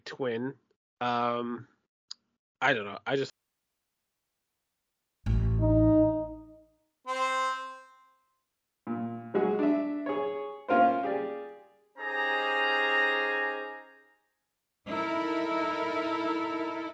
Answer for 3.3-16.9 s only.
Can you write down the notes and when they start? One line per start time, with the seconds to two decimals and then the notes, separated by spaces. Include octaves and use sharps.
5.26 A1
5.60 D#4
7.07 C4
8.87 A#2
9.34 F#3 G#3 F#4 G#4
9.59 D4 E5
10.06 G#4 C#5
10.68 A#3 C#4 F4 A#4 C5
11.03 G4 G#4 D5
11.98 C#4 D#4 G4 G#4 C5 A#5
14.88 D#4 E4 A4 A#4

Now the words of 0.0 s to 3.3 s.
twin. Um, I don't know. I just